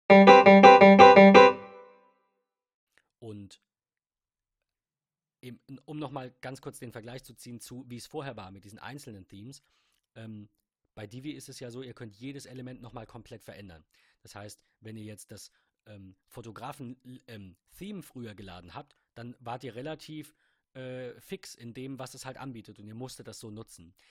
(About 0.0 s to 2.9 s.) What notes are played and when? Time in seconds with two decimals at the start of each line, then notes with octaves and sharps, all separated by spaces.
0.10 G3
0.27 C4 G4 B4
0.46 G3
0.63 C4 G4 B4
0.81 G3
0.99 C4 G4 B4
1.16 G3
1.35 C4 G4 B4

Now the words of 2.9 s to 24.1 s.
Und im, um nochmal ganz kurz den Vergleich zu ziehen zu, wie es vorher war mit diesen einzelnen Themes. Ähm, bei Divi ist es ja so, ihr könnt jedes Element nochmal komplett verändern. Das heißt, wenn ihr jetzt das ähm, Fotografen-Theme ähm, früher geladen habt, dann wart ihr relativ äh, fix in dem, was es halt anbietet und ihr musstet das so nutzen.